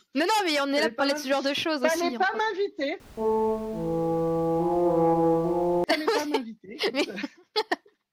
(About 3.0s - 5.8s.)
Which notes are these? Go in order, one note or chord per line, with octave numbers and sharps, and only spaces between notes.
A3
E3
F3
E3
E3
F3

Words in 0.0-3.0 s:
Non, non, mais on est là pour parler de ce genre de choses aussi. Fallait pas m'inviter.